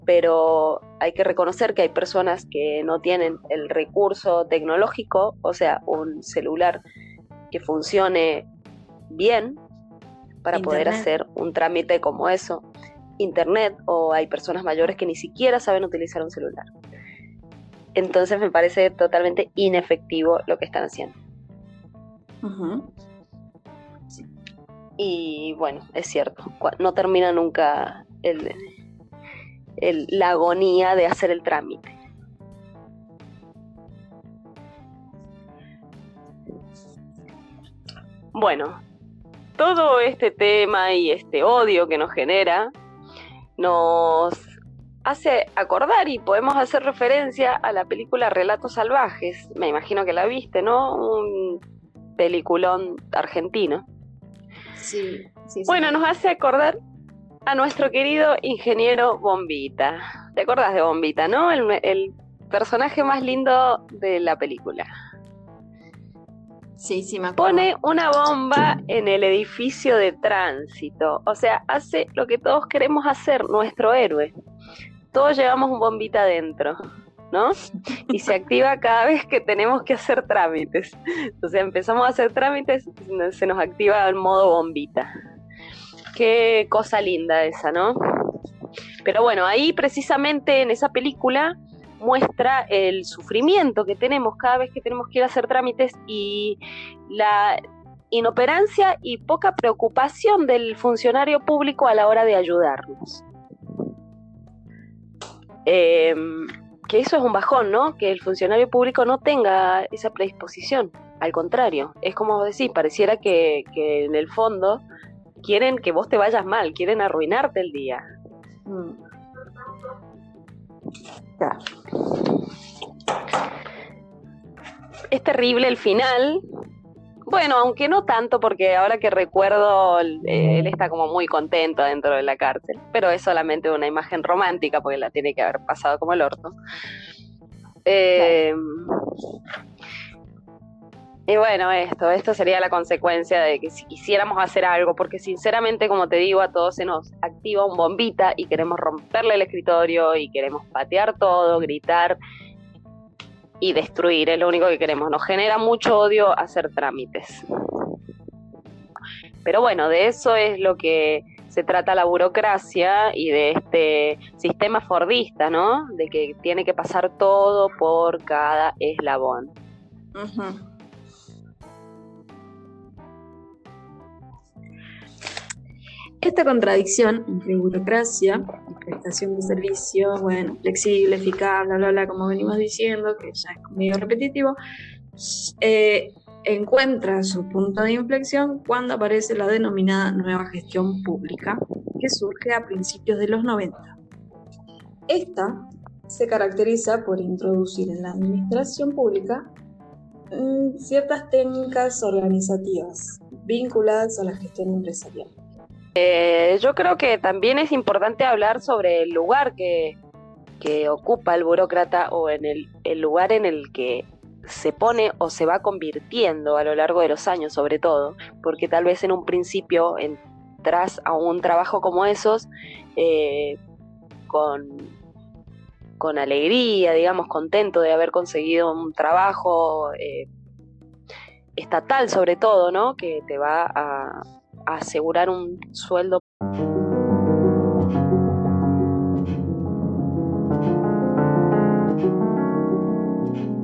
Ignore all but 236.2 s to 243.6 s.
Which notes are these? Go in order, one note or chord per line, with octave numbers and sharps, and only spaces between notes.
G2
D#3
F#3
B3
G2
D#3
F#3
B3
F#2
C#3
F#3
F#2
F#2
C#3
F#3
F#2
F2
C#3
E3
G#3
F2
C#3
E3
G#3
D3
F3
G#3
C4
D3
F3
G#3
C4
D#3
F#3
A3
C#4
D#3
F#3
A3
C#4
B2
G#3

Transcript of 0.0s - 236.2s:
Pero hay que reconocer que hay personas que no tienen el recurso tecnológico, o sea, un celular que funcione bien para poder hacer un trámite como eso. Internet o hay personas mayores que ni siquiera saben utilizar un celular. Entonces me parece totalmente inefectivo lo que están haciendo. Y bueno, es cierto, no termina nunca el, la agonía de hacer el trámite. Bueno, todo este tema y este odio que nos genera nos hace acordar y podemos hacer referencia a la película Relatos Salvajes. Me imagino que la viste, ¿no? Un peliculón argentino. Sí, sí, Bueno, nos hace acordar a nuestro querido ingeniero Bombita. ¿Te acordás de Bombita, no? El, personaje más lindo de la película. Sí, sí, me acuerdo. Pone una bomba en el edificio de tránsito. O sea, hace lo que todos queremos hacer, nuestro héroe. Todos llevamos un bombita adentro. ¿No? Y se activa cada vez que tenemos que hacer trámites. Sea, empezamos a hacer trámites, se nos activa el modo bombita. Qué cosa linda esa, ¿no? Pero bueno, ahí precisamente en esa película muestra el sufrimiento que tenemos cada vez que tenemos que ir a hacer trámites y la inoperancia y poca preocupación del funcionario público a la hora de ayudarnos. Eh, que eso es un bajón, ¿no? Que el funcionario público no tenga esa predisposición. Al contrario, es como decir, pareciera que, que en el fondo quieren que vos te vayas mal, quieren arruinarte el día. Mm. Es terrible el final. Bueno, aunque no tanto, porque ahora que recuerdo, él está como muy contento dentro de la cárcel, pero es solamente una imagen romántica, porque la tiene que haber pasado como el orto. Eh, y bueno, esto, esto sería la consecuencia de que si quisiéramos hacer algo, porque sinceramente, como te digo, a todos se nos activa un bombita y queremos romperle el escritorio y queremos patear todo, gritar y destruir, es lo único que queremos. Nos genera mucho odio hacer trámites. Pero bueno, de eso es lo que se trata la burocracia y de este sistema fordista, ¿no? De que tiene que pasar todo por cada eslabón. Esta contradicción entre burocracia y prestación de servicio, bueno, flexible, eficaz, bla, bla, bla, como venimos diciendo, que ya es medio repetitivo, eh, encuentra su punto de inflexión cuando aparece la denominada nueva gestión pública, que surge a principios de los 90. Esta se caracteriza por introducir en la administración pública mm, ciertas técnicas organizativas vinculadas a la gestión empresarial. Eh, yo creo que también es importante hablar sobre el lugar que, ocupa el burócrata o en el, lugar en el que se pone o se va convirtiendo a lo largo de los años, sobre todo, porque tal vez en un principio entras a un trabajo como esos eh, con, con alegría, digamos, contento de haber conseguido un trabajo eh, estatal sobre todo, ¿no? Que te va a, asegurar un sueldo